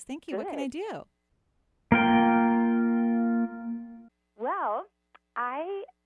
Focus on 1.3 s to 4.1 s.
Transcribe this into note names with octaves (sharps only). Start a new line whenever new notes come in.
A#3 F4 G5